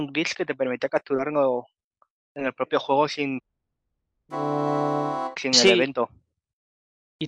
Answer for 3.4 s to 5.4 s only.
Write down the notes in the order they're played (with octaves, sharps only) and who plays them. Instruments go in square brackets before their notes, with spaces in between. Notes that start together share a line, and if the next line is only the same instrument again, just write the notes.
[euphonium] D3 [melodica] C4 E4 F#4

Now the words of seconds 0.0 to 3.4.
un glitch que te permitía capturarlo en el propio juego sin,